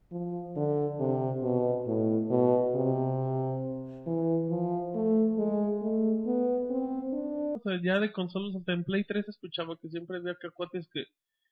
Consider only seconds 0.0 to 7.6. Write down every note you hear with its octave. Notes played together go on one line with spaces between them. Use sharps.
F3
D3
C3
B2
A2
B2
C3
E3
F3
A3
G#3
A3
B3
C4
D4